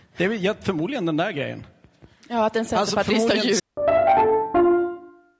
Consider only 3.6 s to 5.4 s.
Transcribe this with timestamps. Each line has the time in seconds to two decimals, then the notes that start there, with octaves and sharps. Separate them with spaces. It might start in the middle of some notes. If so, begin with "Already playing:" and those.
3.77 D5
3.88 E5
3.97 F5
4.07 G5
4.17 A4 A5
4.54 F4 F5